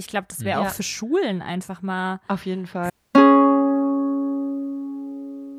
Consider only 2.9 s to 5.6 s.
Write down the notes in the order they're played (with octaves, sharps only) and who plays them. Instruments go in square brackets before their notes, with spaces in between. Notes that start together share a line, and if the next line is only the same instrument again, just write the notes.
[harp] C#4 G#4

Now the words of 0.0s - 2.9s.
Ich glaube, das wäre ja. auch für Schulen einfach mal Auf jeden Fall.